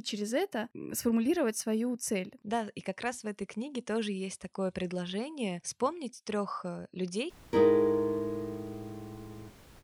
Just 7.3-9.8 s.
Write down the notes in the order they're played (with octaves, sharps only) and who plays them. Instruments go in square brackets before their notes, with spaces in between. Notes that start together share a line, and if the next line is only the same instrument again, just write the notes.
[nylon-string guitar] A2 G#3 D#4 E4 A#4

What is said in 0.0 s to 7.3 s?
через это сформулировать свою цель. Да, и как раз в этой книге тоже есть такое предложение вспомнить трех э, людей,